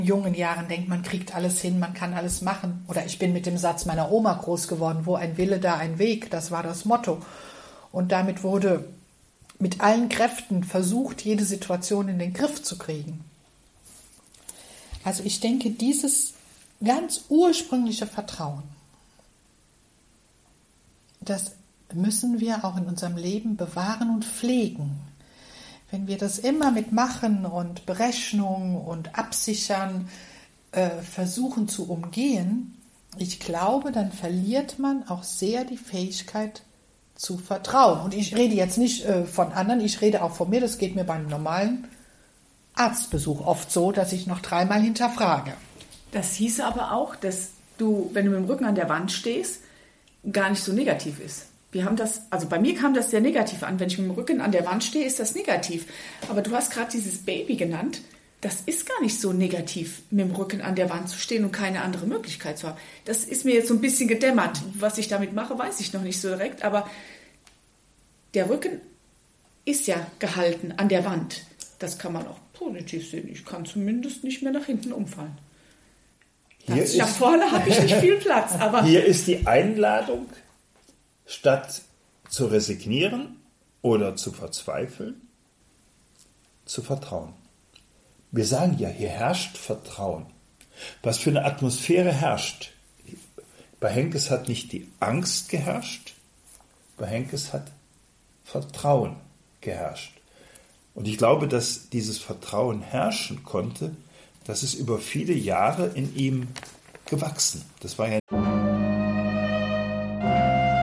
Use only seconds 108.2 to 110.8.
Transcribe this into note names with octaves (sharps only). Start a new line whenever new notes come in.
G#1 G#2 G3 D5
D#5
C2 C3 G3 F5